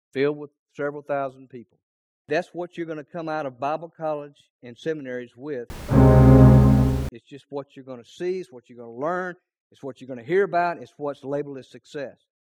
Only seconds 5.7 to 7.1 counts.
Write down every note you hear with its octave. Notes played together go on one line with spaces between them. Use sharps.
C#2 C3 G#3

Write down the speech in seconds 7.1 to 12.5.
It's just what you're going to see, it's what you're going to learn, it's what you're going to hear about, it's what's labeled as success.